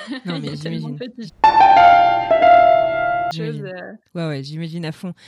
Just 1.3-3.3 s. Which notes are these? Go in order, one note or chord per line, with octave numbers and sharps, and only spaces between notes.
A5
G5
F5
E5
F5